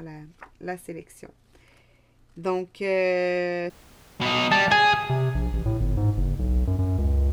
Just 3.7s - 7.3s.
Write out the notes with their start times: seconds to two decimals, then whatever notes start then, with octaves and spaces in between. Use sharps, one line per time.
4.22 B2 D#4
4.52 G3 A5
4.72 G#4 G#5
5.10 C3
5.35 A#1
5.53 A1
5.66 A2
5.80 G1
5.97 G#2
6.17 F#1
6.39 B1
6.67 F#2
6.79 F#2
6.98 C#2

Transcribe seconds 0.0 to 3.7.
la, la sélection. Donc, euh,